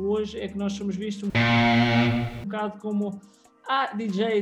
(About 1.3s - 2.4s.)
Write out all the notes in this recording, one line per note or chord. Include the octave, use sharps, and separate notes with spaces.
A#2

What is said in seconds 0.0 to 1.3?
hoje é que nós somos vistos um